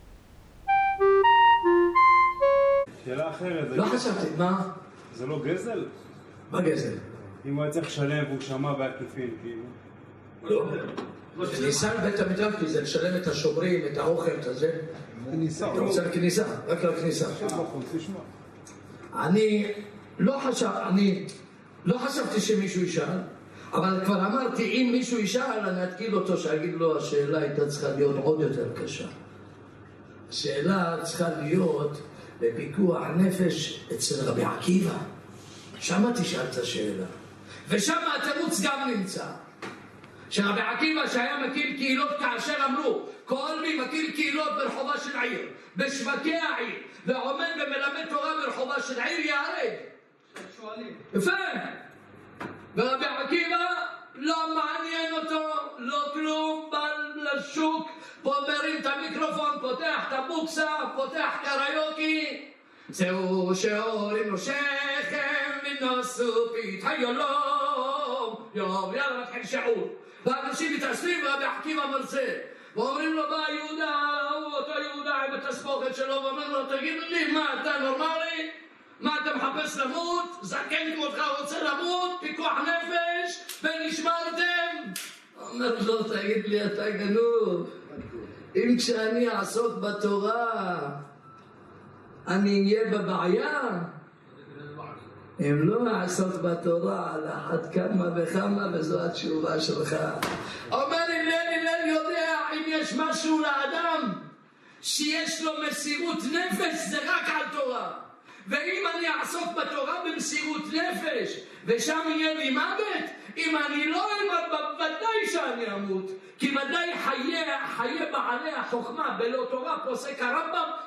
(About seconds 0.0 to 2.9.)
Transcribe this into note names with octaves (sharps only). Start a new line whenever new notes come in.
G5
G4
A#5
F4
C6
C#5